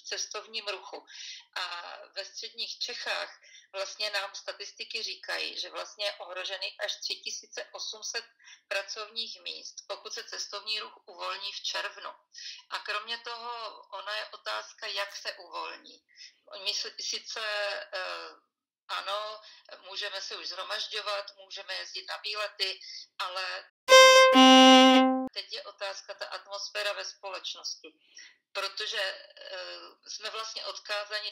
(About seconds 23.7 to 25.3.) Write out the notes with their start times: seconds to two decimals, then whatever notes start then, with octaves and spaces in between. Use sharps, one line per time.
23.89 C5
24.34 C4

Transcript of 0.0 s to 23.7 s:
cestovním ruchu. A ve středních Čechách vlastně nám statistiky říkají, že vlastně je ohrožený až 3800 pracovních míst, pokud se cestovní ruch uvolní v červnu. A kromě toho, ona je otázka, jak se uvolní. My sice eh, ano, můžeme se už zhromažďovat, můžeme jezdit na výlety, ale